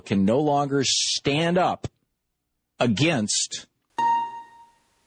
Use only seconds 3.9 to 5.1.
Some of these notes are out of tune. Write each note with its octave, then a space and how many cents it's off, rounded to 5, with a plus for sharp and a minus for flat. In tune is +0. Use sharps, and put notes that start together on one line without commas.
A#5 +0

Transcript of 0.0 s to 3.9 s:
can no longer stand up against